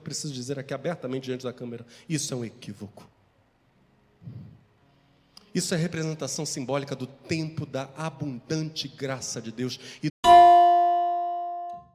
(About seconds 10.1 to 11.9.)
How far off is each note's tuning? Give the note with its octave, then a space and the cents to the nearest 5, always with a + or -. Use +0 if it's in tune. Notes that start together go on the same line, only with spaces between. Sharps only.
F4 +0 B5 +0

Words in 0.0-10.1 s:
preciso dizer aqui abertamente diante da câmera: isso é um equívoco. Isso é representação simbólica do tempo da abundante graça de Deus e